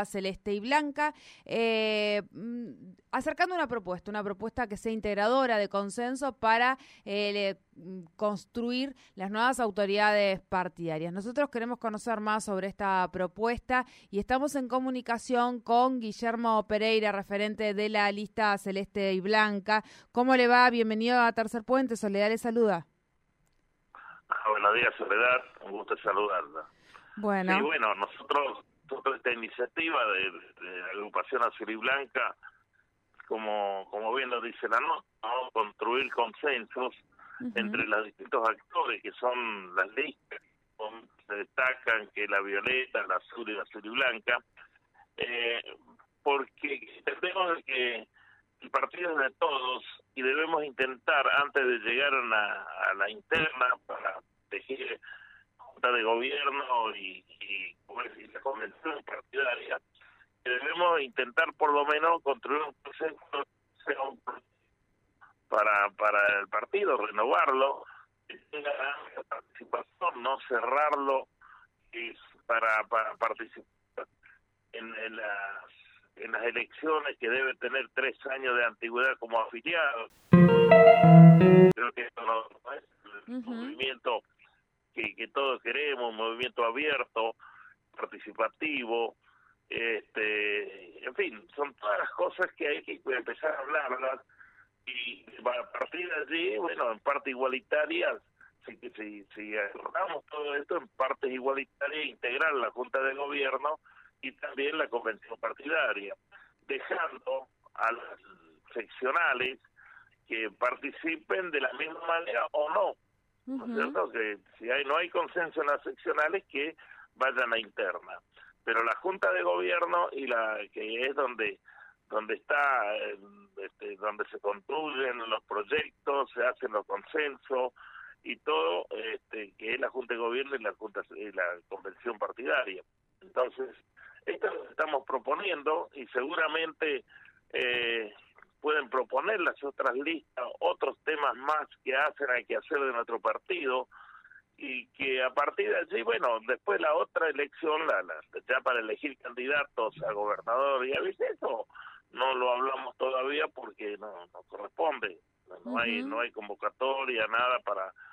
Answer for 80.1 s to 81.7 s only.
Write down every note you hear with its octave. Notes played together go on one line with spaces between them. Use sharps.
F3
A#4
E5
F5
E3
F#3